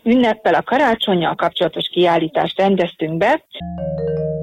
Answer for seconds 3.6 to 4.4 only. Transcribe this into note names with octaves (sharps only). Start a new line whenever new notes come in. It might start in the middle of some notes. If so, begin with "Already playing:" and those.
Already playing: D#2 F3
D#3 C#5
A#4
D#3
D#5